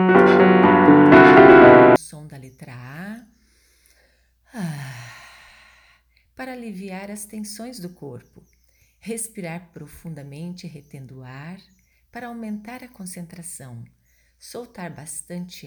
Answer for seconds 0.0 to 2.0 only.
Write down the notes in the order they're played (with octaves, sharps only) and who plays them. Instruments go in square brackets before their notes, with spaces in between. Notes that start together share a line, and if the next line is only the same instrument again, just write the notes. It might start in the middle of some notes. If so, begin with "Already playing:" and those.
Already playing: [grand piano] F#3
F#4
G1 F4 G4
F#3
G2
D3
C2 E4 F#4
F4
C2 F4 G4
E4 F#4
B2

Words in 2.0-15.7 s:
som da letra A, ah, para aliviar as tensões do corpo. Respirar profundamente, retendo o ar, para aumentar a concentração. Soltar bastante